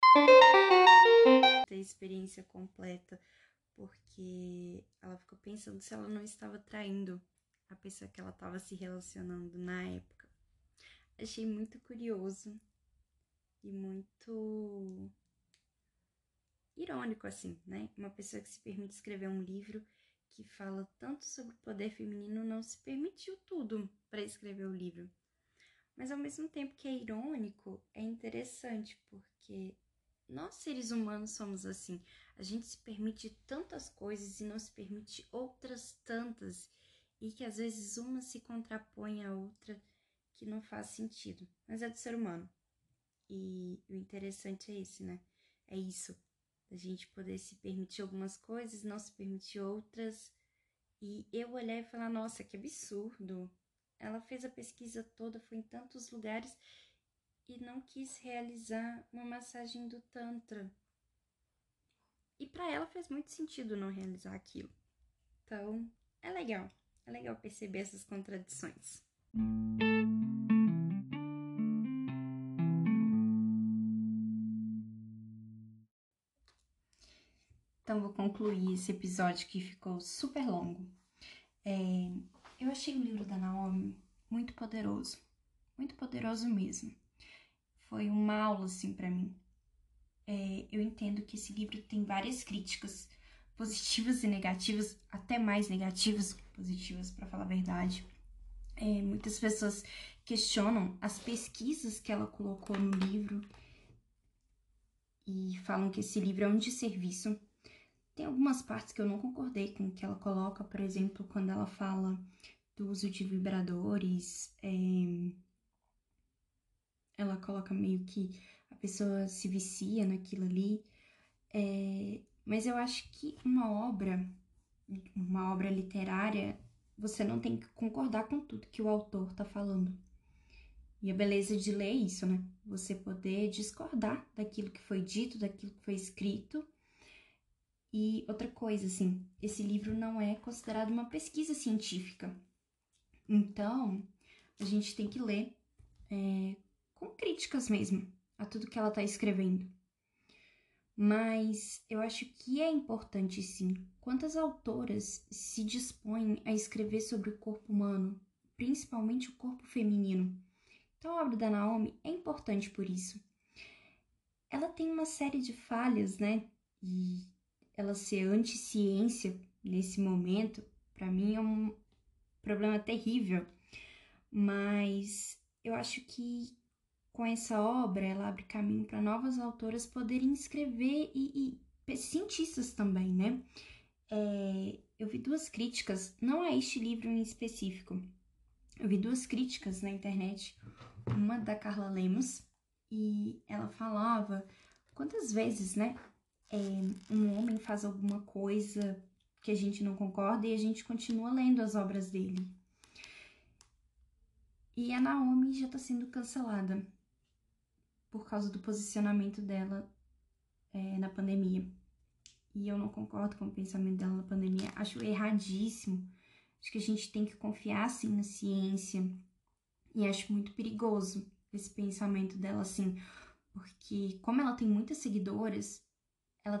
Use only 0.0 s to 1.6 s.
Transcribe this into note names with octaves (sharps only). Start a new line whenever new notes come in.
C6
D4
C5
A#5
G4
F#4
A#5
A#4
C4
G5